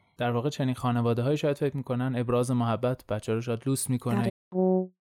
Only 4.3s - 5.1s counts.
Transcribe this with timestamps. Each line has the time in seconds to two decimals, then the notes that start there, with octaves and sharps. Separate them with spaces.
4.55 F#3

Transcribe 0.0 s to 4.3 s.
در واقع چنین خانواده های شاید فکر می‌کنن ابراز محبت بچه رو شاید لوس می‌کنه